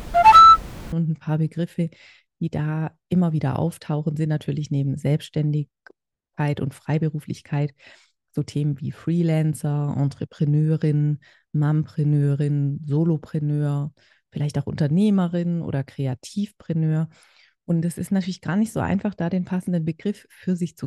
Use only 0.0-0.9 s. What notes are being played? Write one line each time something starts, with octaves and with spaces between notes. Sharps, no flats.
F5
A5
E6